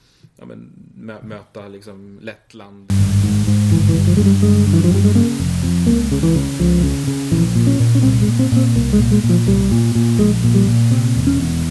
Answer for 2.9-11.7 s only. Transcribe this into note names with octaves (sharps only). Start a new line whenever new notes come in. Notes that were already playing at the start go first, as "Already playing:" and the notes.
Already playing: G2
G#1
G#2
G#2
G1 E3
E3
G2
F3
G2 G#3
G3
G1 G#3
G2
E3
F3
G2 G3
G#3
C#3 A#3
F1
F2
C#2 A#3
C#3
E3
C#3
C#2 F3
C#3
C#3
A#1 E3
A#2
C#4
A#2
C#4
C2 C4
G#3
A#2
C4
A#2 C4
C2 A#3
G#3
A#2
G#3
A#2
F3
C2 G3
A#2
A#2
A#1 G#3
A#2
G3
A#2
C3 C4
E1
C#4
E2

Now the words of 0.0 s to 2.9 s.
ja, men, möta liksom Lettland,